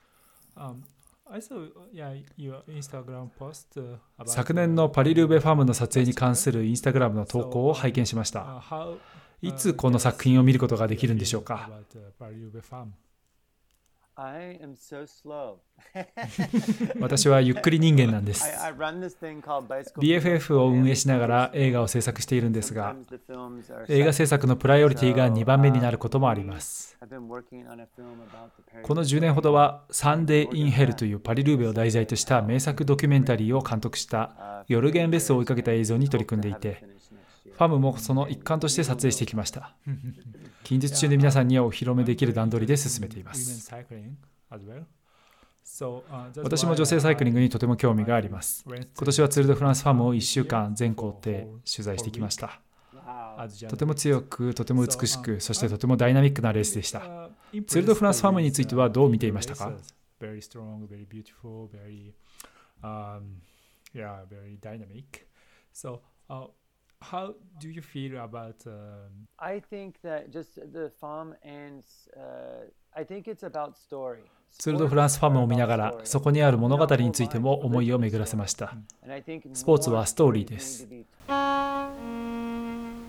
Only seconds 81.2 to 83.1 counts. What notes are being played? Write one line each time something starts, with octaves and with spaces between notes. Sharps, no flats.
C#4
A#3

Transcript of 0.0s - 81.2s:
昨年のパリルーベフィルムの撮影に関するインスタグラムの投稿を拝見しました。いつこの作品を見ることができるんでしょうか？私はゆっくり人間なんです。BFF を運営しながら映画を制作しているんですが、映画制作のプライオリティが2番目になることもあります。この10年ほどは、サンデー・イン・ヘルというパリルーベを題材とした名作ドキュメンタリーを監督したヨルゲン・レスを追いかけた映像に取り組んでいて、ファムもその一環として撮影してきました。近日中で皆さんにはお披露目できる段取りで進めています。私も女性サイクリングにとても興味があります。今年はツール・ド・フランスファムを1週間全行程取材してきました。とても強く、とても美しく、そしてとてもダイナミックなレースでした。ツール・ド・フランスファムについてはどう見ていましたか？Um, uh, how do you feel about? Um, I think that just the farm and uh, I think it's about story. ツール・ド・フランスファムを見ながら、そこにある物語についても思いを巡らせました。スポーツはストーリーです。